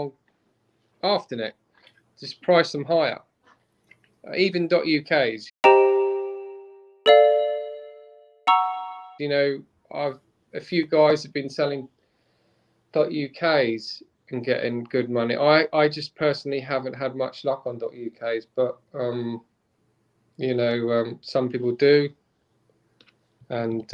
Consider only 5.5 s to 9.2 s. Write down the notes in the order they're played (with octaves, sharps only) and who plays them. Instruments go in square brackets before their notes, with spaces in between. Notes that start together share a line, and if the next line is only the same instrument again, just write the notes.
[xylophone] G4 C5 D#5 G5 A#5
A4 D5 F5
F#5 A#5 C#6 E6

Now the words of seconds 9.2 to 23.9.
you know, I've a few guys have been selling .uk's and getting good money. I I just personally haven't had much luck on .uk's, but um, you know, um, some people do, and